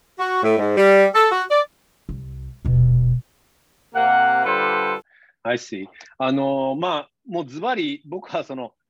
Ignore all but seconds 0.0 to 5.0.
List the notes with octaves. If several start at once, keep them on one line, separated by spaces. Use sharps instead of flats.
F#4
A2
G#2
G3
A4
F#4
D5
C2
D#1 B2
C3 A#3 F#5
D3 G3 F4 A4 B4 C5